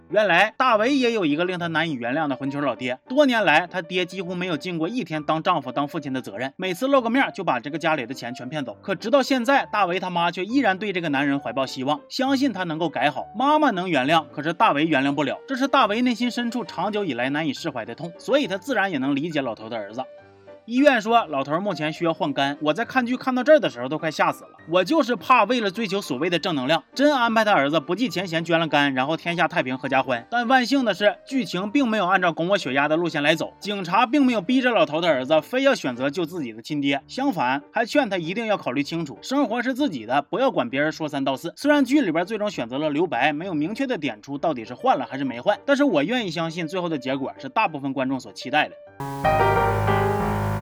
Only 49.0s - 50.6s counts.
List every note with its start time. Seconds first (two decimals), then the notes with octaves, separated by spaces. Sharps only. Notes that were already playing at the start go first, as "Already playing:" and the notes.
Already playing: C#3
49.24 G#1 D#5 G5
49.40 G4 A#4
49.56 G#1 G4 A#4
49.87 G#3 G4
50.20 G#1